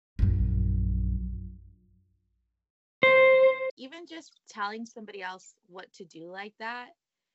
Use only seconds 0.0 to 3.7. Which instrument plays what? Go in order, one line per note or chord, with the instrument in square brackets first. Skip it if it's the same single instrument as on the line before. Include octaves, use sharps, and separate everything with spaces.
[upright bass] A#1 F#2
[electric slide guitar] C5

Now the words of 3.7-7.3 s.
Even just telling somebody else what to do like that